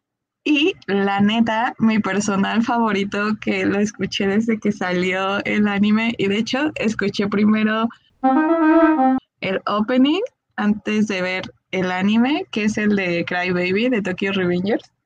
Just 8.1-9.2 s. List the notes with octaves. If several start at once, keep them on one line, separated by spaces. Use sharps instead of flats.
C4
D#4
E4
D#4
E4
D#4
C4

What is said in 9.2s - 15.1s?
el opening antes de ver el anime, que es el de Cry Baby de Tokyo Revengers.